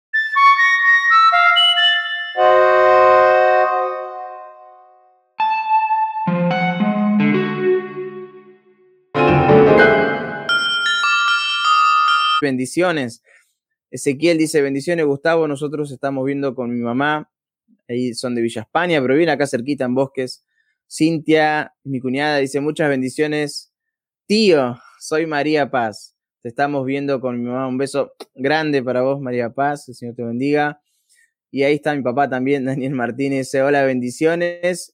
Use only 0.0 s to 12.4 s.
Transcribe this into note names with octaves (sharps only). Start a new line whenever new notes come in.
A6
C#6
A#6
A#6
E6
F5
F#7
A6
F#4 C5 D#5 F#5
A5
F3
F#5
G#3
D3
F#4
D3 C4 F4 F#4 G#5 D#7
F#1 D3 G5 E7
D3 F#3 A3 B3 C#4 D4
E3 G#3 A#3 D#4 G4 C5
E5 G#5 F#6 G6 C7
F6
A6
D6
F6
D#6
F6